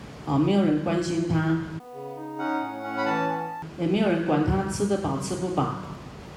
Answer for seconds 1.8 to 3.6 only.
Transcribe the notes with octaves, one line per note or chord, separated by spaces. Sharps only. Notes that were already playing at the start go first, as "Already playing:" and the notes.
Already playing: B3
C#3
D#4
C#4 F#5
A2
C#4
B5
E3 A5
B3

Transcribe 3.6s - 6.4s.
也没有人管他吃得饱吃不饱，